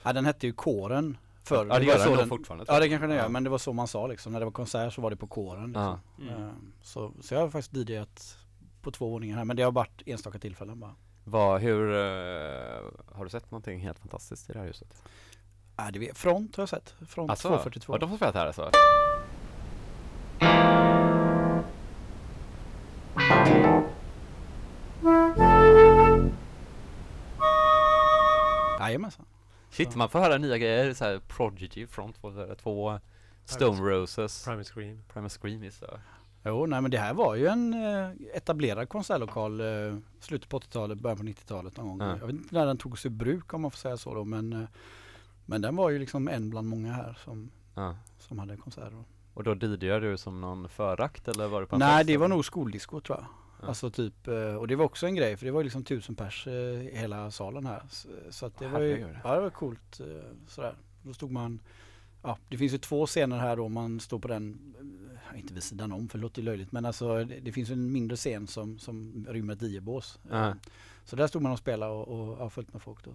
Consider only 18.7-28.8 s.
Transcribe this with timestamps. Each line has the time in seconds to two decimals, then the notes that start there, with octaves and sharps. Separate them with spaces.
18.74 D5
20.42 E3 F3 G#3 A#3
23.16 F2 C#3 B4
23.30 A2 F3 G3 E5
23.45 A#1 D#3 F#3 G#3
23.64 E2 A4
25.03 E4
25.36 F1 A4
27.40 D#5 C#6 D#6